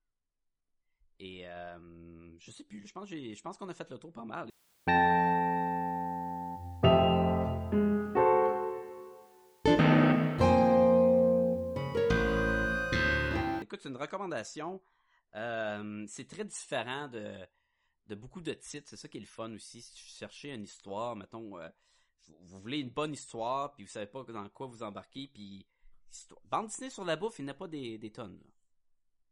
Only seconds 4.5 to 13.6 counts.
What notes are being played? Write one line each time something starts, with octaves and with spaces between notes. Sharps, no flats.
F2 G5 A5 A#6
F1 F3 G4 E5 D#6 F7
G#3
F#4 A4 C5
F3 D4 A4
D#3 A3 B3 D#4
F2 F3 A#3 C5 G5 G#5
C#3 B5
A#4 C#5
A1 C5 D#6 F#6
D2 A2
D4 E4 G5